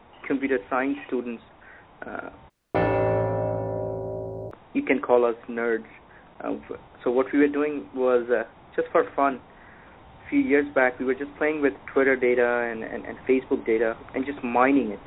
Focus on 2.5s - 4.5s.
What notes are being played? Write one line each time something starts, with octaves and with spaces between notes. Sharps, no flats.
A1 F2 D4 A4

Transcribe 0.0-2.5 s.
computer science students. Uh,